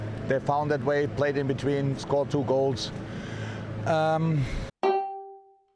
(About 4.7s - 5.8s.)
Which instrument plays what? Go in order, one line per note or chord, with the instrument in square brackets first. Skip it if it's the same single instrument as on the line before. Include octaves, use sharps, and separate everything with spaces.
[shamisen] G4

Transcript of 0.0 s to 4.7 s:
They found that way, played in between, scored two goals. Um,